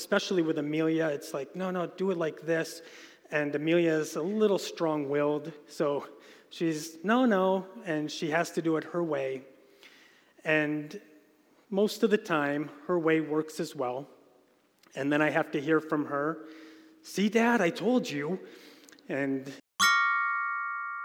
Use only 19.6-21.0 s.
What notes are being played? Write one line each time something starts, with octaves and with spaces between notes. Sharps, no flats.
C#6 D6 F6 A#6 C#7